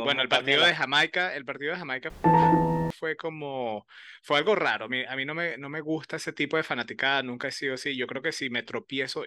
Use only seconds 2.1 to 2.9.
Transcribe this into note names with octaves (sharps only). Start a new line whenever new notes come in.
E2 A5
A#5
A5
E2